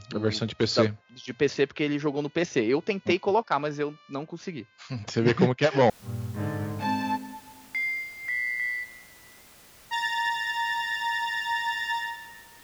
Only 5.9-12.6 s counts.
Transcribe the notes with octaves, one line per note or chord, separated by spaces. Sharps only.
G2 A#2
G#2 D3
G#3 C4 A5
C7
B6
B6
A#5 A6